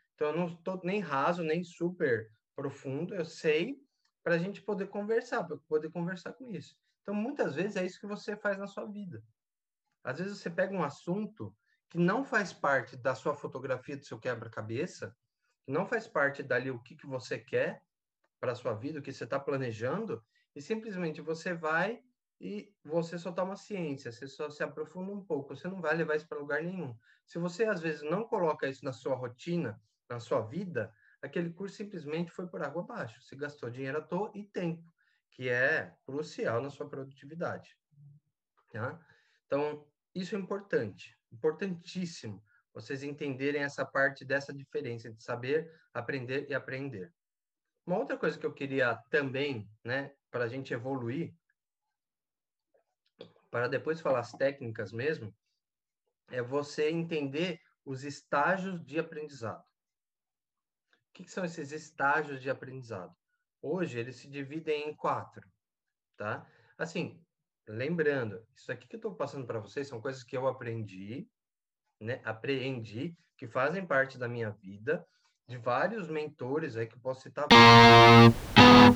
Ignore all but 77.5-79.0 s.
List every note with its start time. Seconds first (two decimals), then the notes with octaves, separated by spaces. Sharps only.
77.52 A#2 A#3
78.58 G#2 B3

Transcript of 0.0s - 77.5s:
Então, eu não estou nem raso, nem super profundo. Eu sei para a gente poder conversar, para poder conversar com isso. Então, muitas vezes é isso que você faz na sua vida. Às vezes você pega um assunto que não faz parte da sua fotografia do seu quebra-cabeça, que não faz parte dali o que, que você quer para a sua vida, o que você está planejando, e simplesmente você vai e você só toma ciência, você só se aprofunda um pouco, você não vai levar isso para lugar nenhum. Se você, às vezes, não coloca isso na sua rotina, na sua vida, aquele curso simplesmente foi por água abaixo. Você gastou dinheiro à toa e tempo, que é crucial na sua produtividade. Tá? Então, isso é importante importantíssimo vocês entenderem essa parte dessa diferença de saber, aprender e aprender. Uma outra coisa que eu queria também, né, para a gente evoluir, para depois falar as técnicas mesmo, é você entender os estágios de aprendizado. O que, que são esses estágios de aprendizado? Hoje eles se dividem em quatro, tá? Assim, lembrando, isso aqui que eu estou passando para vocês são coisas que eu aprendi, né? Que fazem parte da minha vida, de vários mentores aí, que posso citar